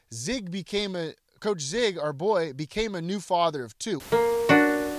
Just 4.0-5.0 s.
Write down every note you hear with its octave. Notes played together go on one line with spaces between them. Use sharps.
A#3
D4 F#4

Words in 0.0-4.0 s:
Zig became a Coach Zig, our boy, became a new father of two.